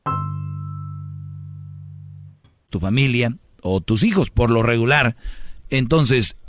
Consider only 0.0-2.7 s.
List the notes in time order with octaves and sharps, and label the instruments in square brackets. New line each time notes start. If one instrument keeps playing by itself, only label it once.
[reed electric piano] G2 D3 [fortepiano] C6 E6